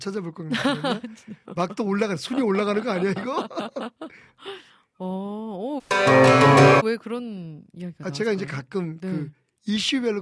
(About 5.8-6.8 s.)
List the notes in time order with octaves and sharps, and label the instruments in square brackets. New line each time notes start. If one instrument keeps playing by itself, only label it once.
[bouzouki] G3 B3
[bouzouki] A2 [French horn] C3
[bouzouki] E3 G3 B3
[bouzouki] A2 [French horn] C#3
[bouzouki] E3 G3 B3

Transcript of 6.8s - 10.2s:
왜 그런 이야기가 아 제가 이제 나왔어요? 가끔 네. 그 이슈별로